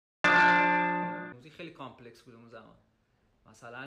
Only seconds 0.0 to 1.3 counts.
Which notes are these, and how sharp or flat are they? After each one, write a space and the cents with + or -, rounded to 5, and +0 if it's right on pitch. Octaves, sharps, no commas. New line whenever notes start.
F3 +20 D4 +0 A5 +0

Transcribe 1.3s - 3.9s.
موزیک خیلی complex بود اون زمان. مثلا